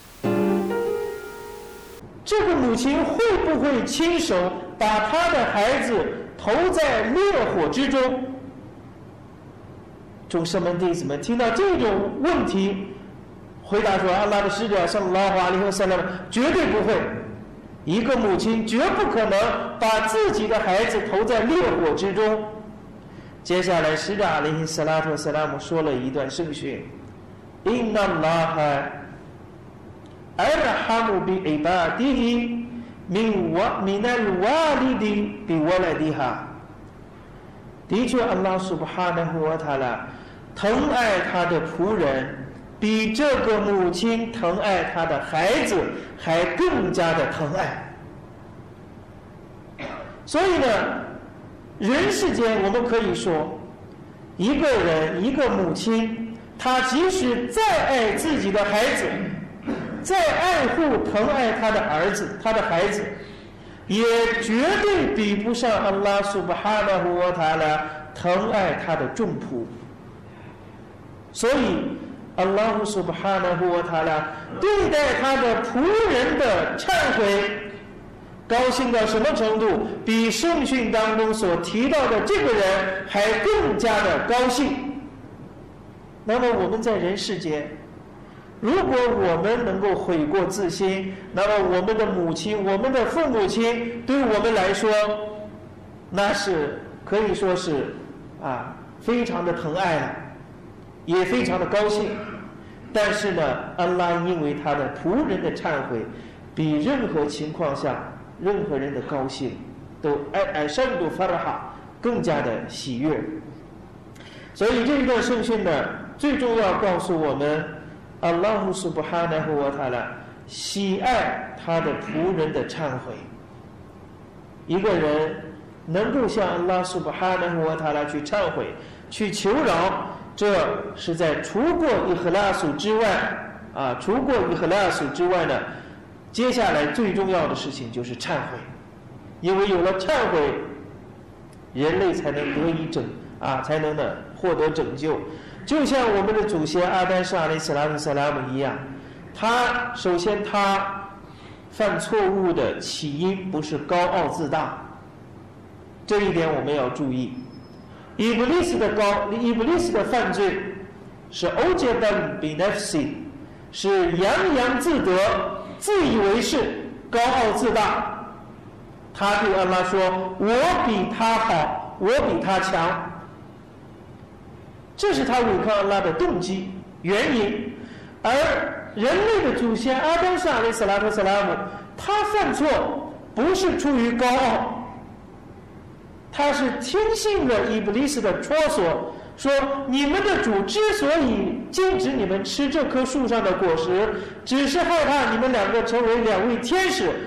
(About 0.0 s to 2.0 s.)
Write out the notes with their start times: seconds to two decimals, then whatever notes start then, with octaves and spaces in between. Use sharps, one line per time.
0.23 G3 D4 F4 G#4
0.35 G#4
0.48 G4
0.58 G4
0.70 A#4
0.85 G#4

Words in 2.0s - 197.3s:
这个母亲会不会亲手把她的孩子投在烈火之中？”众圣门弟子们听到这种问题，回答说：“阿拉的使者萨拉哈里和萨拉，绝对不会。”一个母亲绝不可能把自己的孩子投在烈火之中。接下来，使者阿里·斯拉特·斯拉姆说了一段圣训：“Inna Allah arhamu bi ibadihi min wa min al-walidi bi waladiha。” 的确，安拉苏布哈纳胡瓦塔拉疼爱他的仆人。比这个母亲疼爱他的孩子还更加的疼爱，所以呢，人世间我们可以说，一个人一个母亲，他即使再爱自己的孩子，再爱护疼爱他的儿子他的孩子，也绝对比不上阿拉苏巴哈拉胡瓦塔拉疼爱他的众仆，所以。阿拉胡苏巴哈纳胡瓦塔拉对待他的仆人的忏悔，高兴到什么程度？比圣训当中所提到的这个人还更加的高兴。那么我们在人世间，如果我们能够悔过自新，那么我们的母亲、我们的父母亲对我们来说，那是可以说是啊，非常的疼爱了，也非常的高兴。但是呢，安拉因为他的仆人的忏悔，比任何情况下任何人的高兴都哎哎深度发的好，更加的喜悦。所以这一段圣训呢，最重要告诉我们，阿拉姆苏布哈奈和瓦塔拉喜爱他的仆人的忏悔。一个人能够向阿拉苏布哈奈和瓦塔拉去忏悔，去求饶。这是在除过伊赫拉苏之外啊，除过伊赫拉苏之外呢，接下来最重要的事情就是忏悔，因为有了忏悔，人类才能得以拯啊，才能呢获得拯救。就像我们的祖先阿丹沙里斯拉姆萨拉姆一样，他首先他犯错误的起因不是高傲自大，这一点我们要注意。伊布利斯的高，伊布利斯的犯罪是欧杰本比奈夫西，是洋洋自得、自以为是、高傲自大。他对安拉说：“我比他好，我比他强。”这是他违抗阿拉的动机原因。而人类的祖先阿当沙利斯拉特斯拉姆，他犯错不是出于高傲。他是听信了伊布利斯的戳索，说你们的主之所以禁止你们吃这棵树上的果实，只是害怕你们两个成为两位天使，